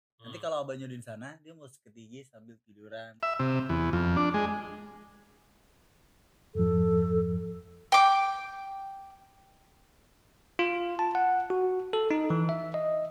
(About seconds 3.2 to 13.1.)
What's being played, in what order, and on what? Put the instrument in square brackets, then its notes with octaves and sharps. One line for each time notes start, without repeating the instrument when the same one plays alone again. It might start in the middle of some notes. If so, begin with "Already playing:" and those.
[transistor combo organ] E5
C3
E2
F2
D4
G#3
[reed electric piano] F2 G#2 F3 [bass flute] A4
[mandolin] G5 D6
[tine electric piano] F4
A5
F#5
F#4
A4
D#4
E3
E5
D#5